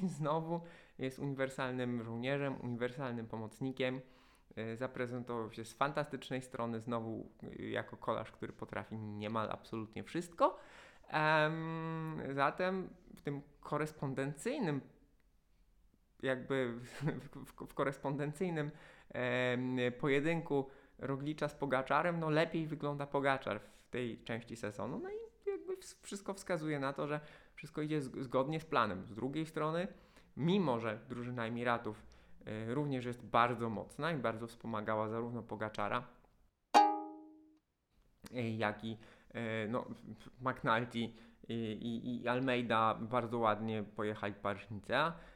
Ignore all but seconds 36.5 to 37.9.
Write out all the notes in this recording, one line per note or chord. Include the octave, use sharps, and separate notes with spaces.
D#4 G4 G#4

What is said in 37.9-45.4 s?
e, jak i e, no, McNulty i, i, i Almeida bardzo ładnie pojechali Paryżnicea.